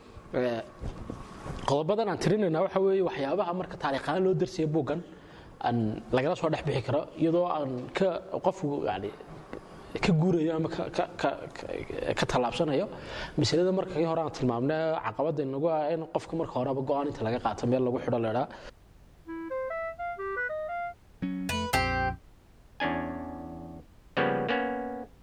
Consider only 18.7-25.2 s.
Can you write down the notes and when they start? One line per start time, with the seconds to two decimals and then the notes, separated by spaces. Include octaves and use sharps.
19.28 E4
19.50 C5
19.70 E5
19.99 F5
20.18 G4
20.37 B4
20.50 D#5
20.68 F5
21.22 F#3 C#4
21.49 F2 A3 B4
21.73 A#1 F2 C4 G4
22.80 E2 C#4 D4 G#5
24.17 C#3 F3 G3 A#3 B3 C#4
24.49 A#3 B3 C#4